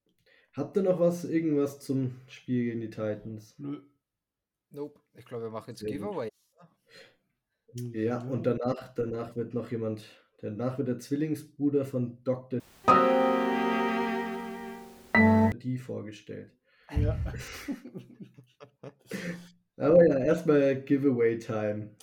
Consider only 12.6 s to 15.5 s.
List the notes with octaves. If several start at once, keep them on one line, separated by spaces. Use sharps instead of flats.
F#3 A#3 C4 G4 D#6 E6
G2 A3 B6